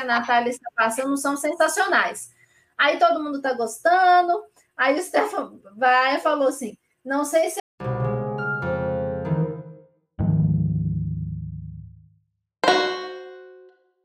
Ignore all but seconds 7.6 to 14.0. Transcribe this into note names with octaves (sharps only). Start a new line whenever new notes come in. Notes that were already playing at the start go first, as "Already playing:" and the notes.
C2 B2
C#3 G#3
F6
F2 C4
D#3 E3
D2 G#2 D#3 F3
F#4 C5